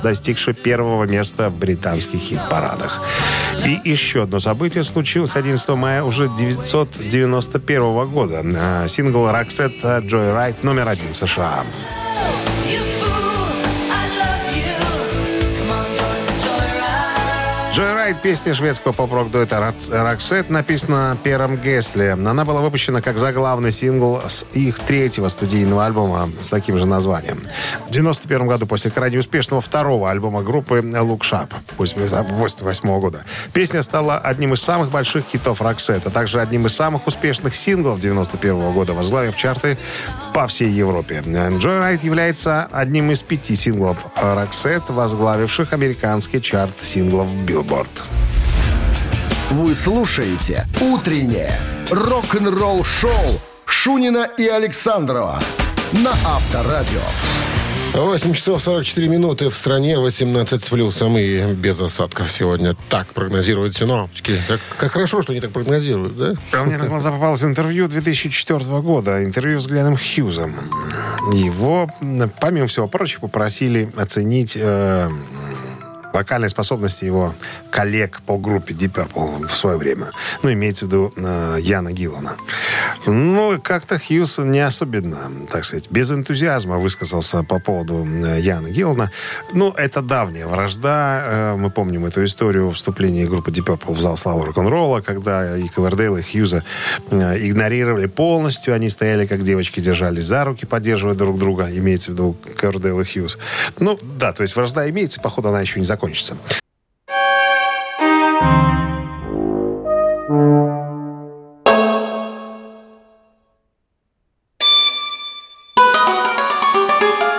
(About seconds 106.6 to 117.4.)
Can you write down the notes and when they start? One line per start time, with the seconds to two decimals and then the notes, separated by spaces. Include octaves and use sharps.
107.10 C#5 G5
107.99 D#4 G4
108.40 D2 D3 E3 C4
109.20 G#1
109.85 D#5
110.29 D3
111.66 A3 C#5
114.60 D6
115.77 B4
115.94 D#5
116.07 F#4
116.25 A#4
116.38 C#5
116.50 D5
116.62 C#6
116.74 G4
116.89 D5
117.01 G#4
117.21 F5